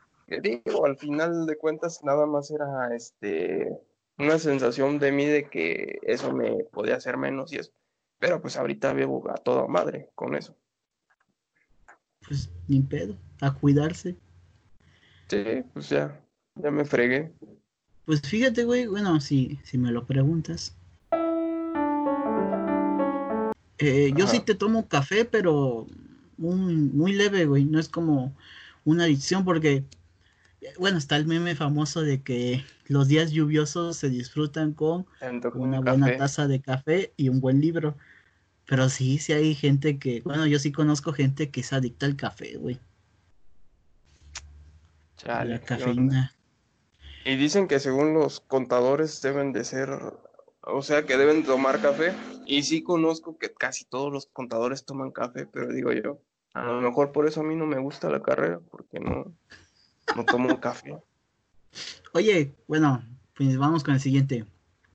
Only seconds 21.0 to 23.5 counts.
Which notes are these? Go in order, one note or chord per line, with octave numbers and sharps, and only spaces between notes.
E4
D4
C#4
A3
G3
E4
D4
C#4
A3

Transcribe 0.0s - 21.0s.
Que digo, al final de cuentas nada más era este una sensación de mí de que eso me podía hacer menos y eso. Pero pues ahorita vivo a toda madre con eso. Pues ni pedo, a cuidarse. Sí, pues ya, ya me fregué. Pues fíjate, güey, bueno, si, si me lo preguntas.